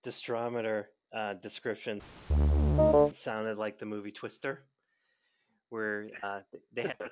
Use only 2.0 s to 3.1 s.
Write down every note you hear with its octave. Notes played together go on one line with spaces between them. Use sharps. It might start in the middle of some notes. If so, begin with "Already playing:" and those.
D2
D#4
D3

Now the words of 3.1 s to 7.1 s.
sounded like the movie Twister, where uh, they had to